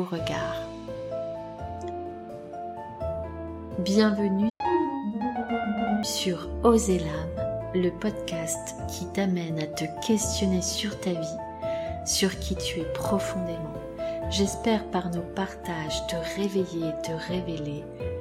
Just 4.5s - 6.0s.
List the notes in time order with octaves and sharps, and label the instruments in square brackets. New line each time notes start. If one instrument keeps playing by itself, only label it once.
[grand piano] G#5
[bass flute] F4 [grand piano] A#5
[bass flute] D#4
C#4
G#3
A#3
[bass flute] B3 [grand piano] G#5
[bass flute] A#3 [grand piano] F#5
[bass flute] A#3 [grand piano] F5
[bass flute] G#3 [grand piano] F5
[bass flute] A#3 [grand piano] F5
[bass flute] G#3 [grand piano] F#5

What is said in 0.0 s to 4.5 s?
regard. Bienvenue